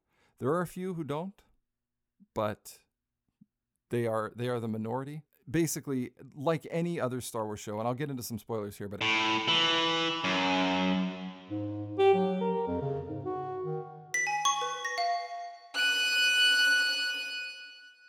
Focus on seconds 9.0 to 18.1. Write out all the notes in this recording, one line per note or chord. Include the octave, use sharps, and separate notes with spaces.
A2
E3
F#2
G#2
G4
F#3
A#4
F2
C#3
G#2
F#4
D#3
B6
G#5
C#6
B4
A#6
F5
F#6 D#7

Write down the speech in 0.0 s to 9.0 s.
There are a few who don't, but they are they are the minority. Basically, like any other Star Wars show, and I'll get into some spoilers here, but